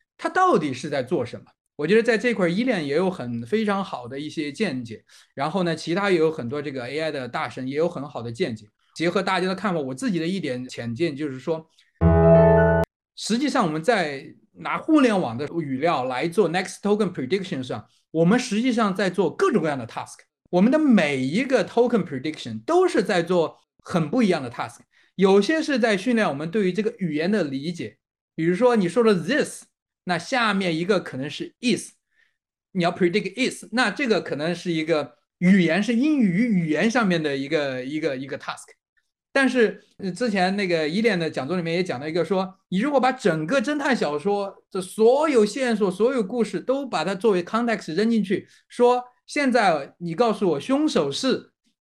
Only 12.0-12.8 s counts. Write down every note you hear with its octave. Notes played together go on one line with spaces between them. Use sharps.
E2
E5
A4
F#6